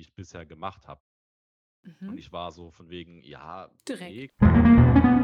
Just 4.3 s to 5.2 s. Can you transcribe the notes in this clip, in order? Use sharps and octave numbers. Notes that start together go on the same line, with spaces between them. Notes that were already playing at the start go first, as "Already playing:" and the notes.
E2 B2 G#3
A#3
A#3
E2 B2
B3
C#4
B3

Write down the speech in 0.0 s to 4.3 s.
ich bisher gemacht habe. Und Mhm. ich war so von wegen: „Ja, Direkt.